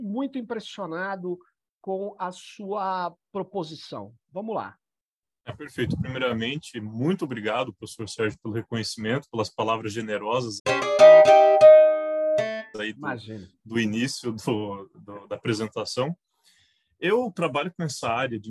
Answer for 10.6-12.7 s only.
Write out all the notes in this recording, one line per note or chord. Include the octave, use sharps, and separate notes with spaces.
C#4 G4 C5
G#4 D5
E3 D#4 G4 A#4
D#4 E4 G4 G5
D#4
A3